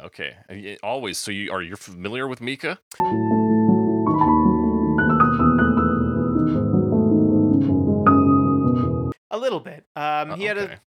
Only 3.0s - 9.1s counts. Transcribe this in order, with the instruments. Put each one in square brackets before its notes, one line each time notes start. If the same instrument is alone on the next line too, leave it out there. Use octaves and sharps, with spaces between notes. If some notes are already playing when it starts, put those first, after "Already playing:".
Already playing: [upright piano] F#3 A5
A2
A3
A2
F#3
A2
D#3 C#6
B5
A5
D#2 B5
F#3
A3
D#3
D#2 F#6
E6
B2 D#6
E2 E6
A3 F#6
E2 E6
B2
E2
D#3
G#2
F#3
A3
D#3
G#2
C#3
F#2
G#3
F#2 D#6
C#3
F#2
B2
E2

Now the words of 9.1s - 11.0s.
A little bit. Um, he Uh, had okay. a